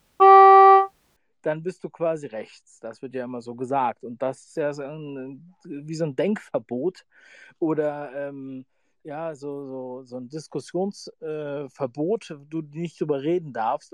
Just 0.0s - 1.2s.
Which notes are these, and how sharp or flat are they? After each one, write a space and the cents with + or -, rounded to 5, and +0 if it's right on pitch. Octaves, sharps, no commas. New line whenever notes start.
G4 -20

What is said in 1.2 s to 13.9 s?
dann bist du quasi rechts. Das wird ja immer so gesagt. Und das ist ja so ein, wie so ein Denkverbot oder ähm, ja, so, so, so ein Diskussionsverbot, äh, du nicht drüber reden darfst.